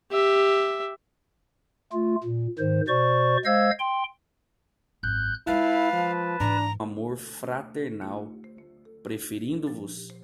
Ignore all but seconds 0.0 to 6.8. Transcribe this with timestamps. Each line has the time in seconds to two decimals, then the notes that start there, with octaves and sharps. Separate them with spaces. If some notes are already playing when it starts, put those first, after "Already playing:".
0.11 G4 E5
1.93 A3 F4
2.24 A#2
2.59 G#2 D#3 C5
2.88 B2 C5 D5 C#6
3.45 G#3 C5 D#5 F5 E6 G#6
3.79 G5 C6
5.03 G#1 F#2 F#6 G6
5.47 G#3 E4 F4 B4 F5 A5
5.93 F3
6.40 G#2 E3 D4 A#5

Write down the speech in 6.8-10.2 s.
amor fraternal, preferindo-vos